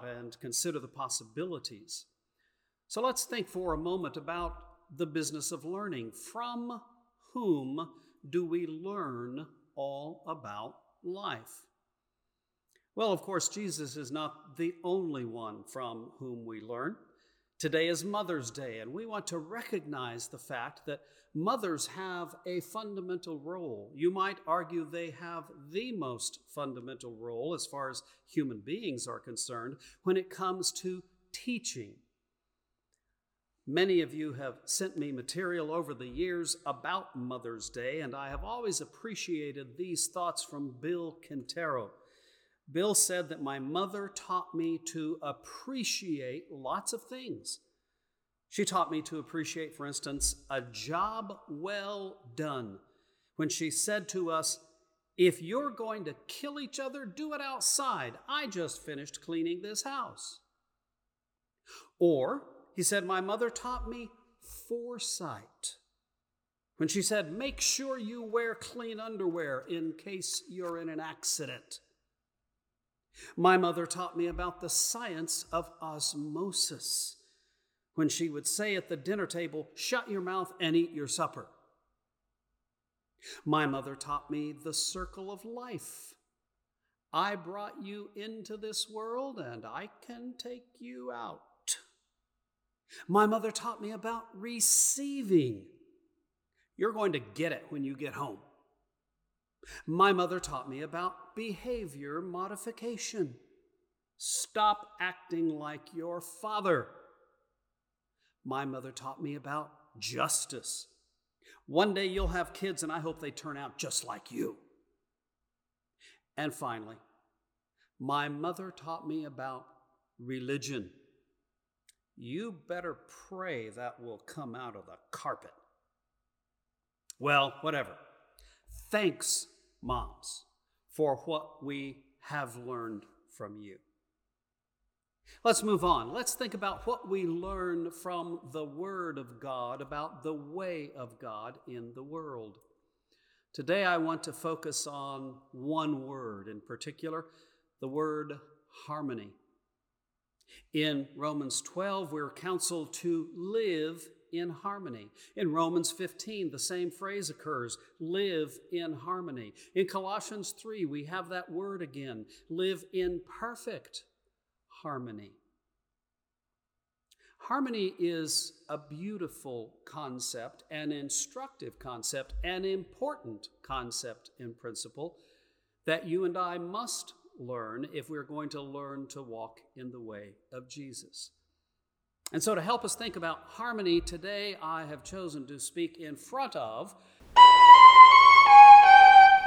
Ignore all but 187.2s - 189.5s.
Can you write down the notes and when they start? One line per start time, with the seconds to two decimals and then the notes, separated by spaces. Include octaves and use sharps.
187.37 B5
187.74 C6
188.11 C#6
188.49 G#5
188.86 G5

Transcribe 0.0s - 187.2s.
and consider the possibilities. So let's think for a moment about the business of learning. From whom do we learn all about life? Well, of course, Jesus is not the only one from whom we learn. Today is Mother's Day, and we want to recognize the fact that mothers have a fundamental role. You might argue they have the most fundamental role as far as human beings are concerned when it comes to teaching. Many of you have sent me material over the years about Mother's Day, and I have always appreciated these thoughts from Bill Quintero. Bill said that my mother taught me to appreciate lots of things. She taught me to appreciate, for instance, a job well done. When she said to us, If you're going to kill each other, do it outside. I just finished cleaning this house. Or, he said, My mother taught me foresight. When she said, Make sure you wear clean underwear in case you're in an accident. My mother taught me about the science of osmosis when she would say at the dinner table, Shut your mouth and eat your supper. My mother taught me the circle of life. I brought you into this world and I can take you out. My mother taught me about receiving. You're going to get it when you get home. My mother taught me about behavior modification. Stop acting like your father. My mother taught me about justice. One day you'll have kids, and I hope they turn out just like you. And finally, my mother taught me about religion. You better pray that will come out of the carpet. Well, whatever. Thanks, moms, for what we have learned from you. Let's move on. Let's think about what we learn from the Word of God about the way of God in the world. Today, I want to focus on one word in particular the word harmony. In Romans 12, we're counseled to live in harmony. In Romans 15, the same phrase occurs live in harmony. In Colossians 3, we have that word again live in perfect harmony. Harmony is a beautiful concept, an instructive concept, an important concept in principle that you and I must learn if we're going to learn to walk in the way of Jesus. And so, to help us think about harmony, today I have chosen to speak in front of